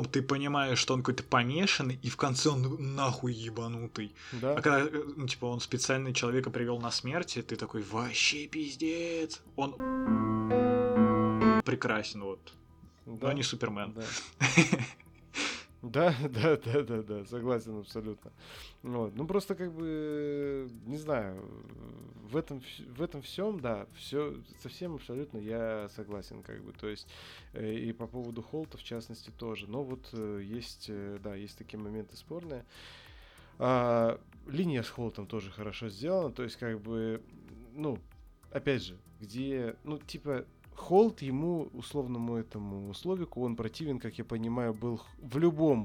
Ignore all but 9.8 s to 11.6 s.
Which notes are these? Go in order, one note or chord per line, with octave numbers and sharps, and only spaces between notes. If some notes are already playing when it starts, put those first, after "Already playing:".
Already playing: C4
A2
B3
A2
A3